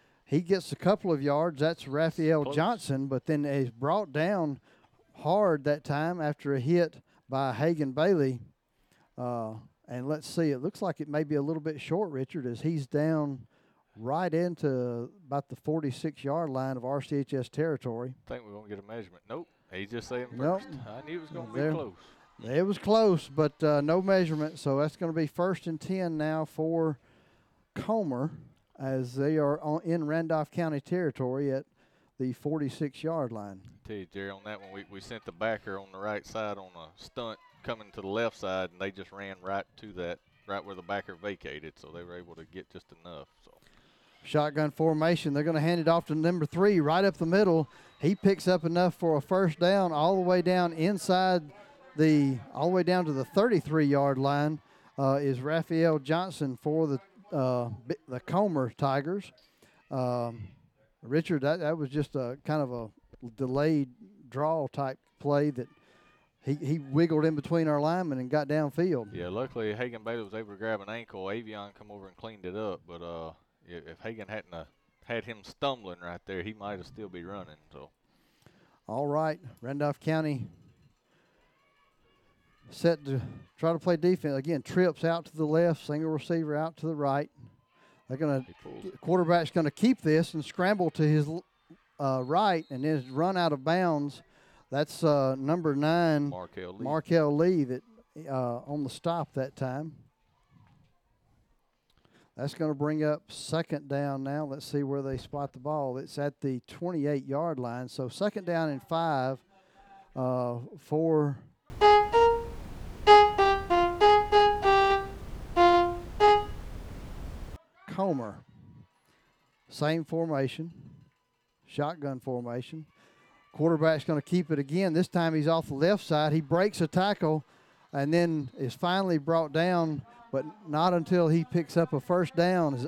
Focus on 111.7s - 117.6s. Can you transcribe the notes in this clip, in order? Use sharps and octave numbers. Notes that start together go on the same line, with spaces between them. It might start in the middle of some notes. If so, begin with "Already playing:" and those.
G#4
A#4
G#4
G4
F4
G#4
G#4
G4
F4
G#4